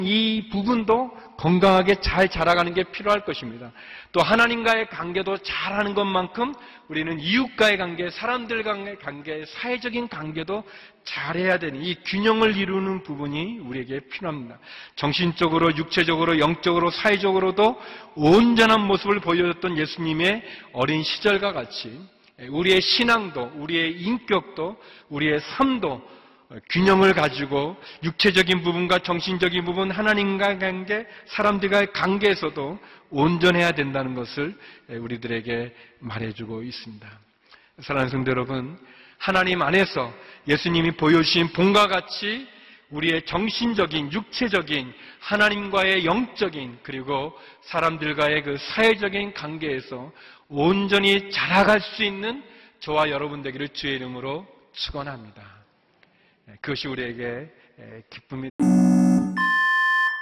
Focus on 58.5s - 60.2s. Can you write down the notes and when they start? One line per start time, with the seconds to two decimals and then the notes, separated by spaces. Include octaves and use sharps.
58.60 F#3 B3 D4
59.37 C6 A6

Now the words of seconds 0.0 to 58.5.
이 부분도 건강하게 잘 자라가는 게 필요할 것입니다. 또 하나님과의 관계도 잘하는 것만큼 우리는 이웃과의 관계, 사람들과의 관계, 사회적인 관계도 잘해야 되는 이 균형을 이루는 부분이 우리에게 필요합니다. 정신적으로, 육체적으로, 영적으로, 사회적으로도 온전한 모습을 보여줬던 예수님의 어린 시절과 같이 우리의 신앙도, 우리의 인격도, 우리의 삶도 균형을 가지고 육체적인 부분과 정신적인 부분, 하나님과의 관계, 사람들과의 관계에서도 온전해야 된다는 것을 우리들에게 말해주고 있습니다. 사랑하는 성도 여러분, 하나님 안에서 예수님이 보여주신 본과 같이 우리의 정신적인, 육체적인, 하나님과의 영적인, 그리고 사람들과의 그 사회적인 관계에서 온전히 자라갈 수 있는 저와 여러분 되기를 주의 이름으로 축원합니다. 그것이 우리에게 기쁨이